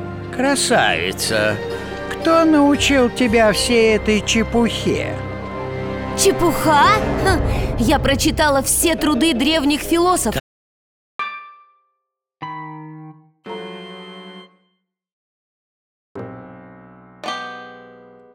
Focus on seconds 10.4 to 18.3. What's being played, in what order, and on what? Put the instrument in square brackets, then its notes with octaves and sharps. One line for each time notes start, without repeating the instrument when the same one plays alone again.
[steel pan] D6
[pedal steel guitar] D#3 B5
[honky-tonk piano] G2 F3 [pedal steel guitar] F#3 [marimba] A4 A#5 [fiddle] C6
[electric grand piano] B1 C4 [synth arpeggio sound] G2 A#2
[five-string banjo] G#3 B3 G4 [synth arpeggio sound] D5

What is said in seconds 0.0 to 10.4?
Красавица, кто научил тебя всей этой чепухе? Чепуха? Ха, Я прочитала все труды древних философов